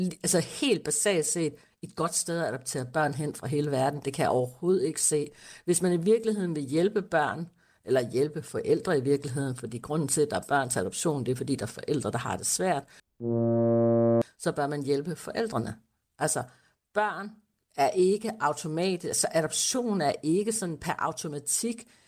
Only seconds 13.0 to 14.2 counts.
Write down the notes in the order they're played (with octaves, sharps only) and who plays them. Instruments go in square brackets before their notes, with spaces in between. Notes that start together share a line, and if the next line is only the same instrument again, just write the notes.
[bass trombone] A#2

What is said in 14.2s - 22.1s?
så bør man hjælpe forældrene. Altså, børn er ikke automatisk, altså adoption er ikke sådan per automatik